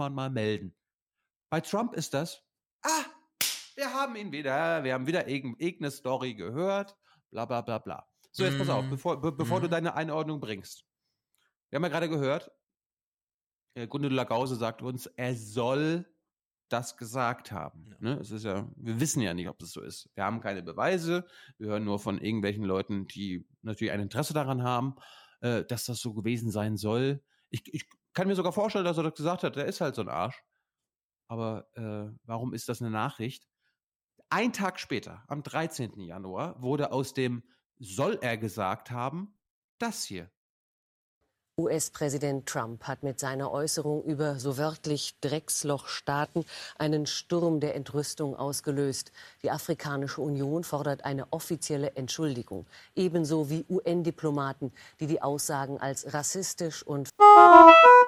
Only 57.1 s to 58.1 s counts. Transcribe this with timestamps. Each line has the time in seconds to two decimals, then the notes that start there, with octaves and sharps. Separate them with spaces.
57.20 G#4
57.36 F4
57.51 E4
57.67 E5
57.84 B4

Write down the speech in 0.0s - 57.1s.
man mal melden. Bei Trump ist das, ah, wir haben ihn wieder, wir haben wieder irgend- irgendeine Story gehört, bla bla bla bla. So, jetzt pass auf, Mm. bevor, be, bevor du Mm. deine Einordnung bringst. Wir haben ja gerade gehört, äh, Gundula Gause sagt uns, er soll das gesagt haben. Ne? Es ist ja, wir wissen ja nicht, ob das so ist. Wir haben keine Beweise. Wir hören nur von irgendwelchen Leuten, die natürlich ein Interesse daran haben, äh, dass das so gewesen sein soll. Ich, ich kann mir sogar vorstellen, dass er das gesagt hat. Der ist halt so ein Arsch. Aber äh, warum ist das eine Nachricht? Ein Tag später, am 13. Januar, wurde aus dem soll er gesagt haben, das hier. US-Präsident Trump hat mit seiner Äußerung über so wörtlich Dreckslochstaaten einen Sturm der Entrüstung ausgelöst. Die Afrikanische Union fordert eine offizielle Entschuldigung, ebenso wie UN-Diplomaten, die die Aussagen als rassistisch und